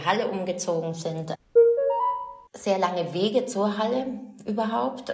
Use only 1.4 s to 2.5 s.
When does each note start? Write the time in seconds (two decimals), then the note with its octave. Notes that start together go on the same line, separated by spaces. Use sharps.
1.55 A#4
1.77 C#5
1.90 A#5
2.00 B5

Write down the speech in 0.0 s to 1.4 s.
Halle umgezogen sind.